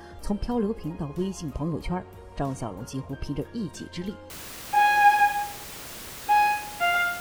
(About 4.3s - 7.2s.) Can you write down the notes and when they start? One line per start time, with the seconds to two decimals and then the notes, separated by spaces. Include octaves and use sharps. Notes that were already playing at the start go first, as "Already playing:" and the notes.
4.75 G#5
6.29 G#5
6.81 F5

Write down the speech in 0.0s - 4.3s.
从漂流瓶到微信朋友圈。张小龙几乎凭着一己之力，